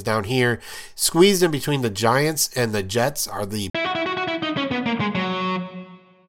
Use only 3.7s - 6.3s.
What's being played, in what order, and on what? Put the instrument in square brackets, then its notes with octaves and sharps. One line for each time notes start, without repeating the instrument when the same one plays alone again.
[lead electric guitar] E4
F#4
E4
F#4
F#4
E4
D#4
C#4
B3
A#3
G#3
F#3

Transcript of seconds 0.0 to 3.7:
down here, squeezed in between the Giants and the Jets are the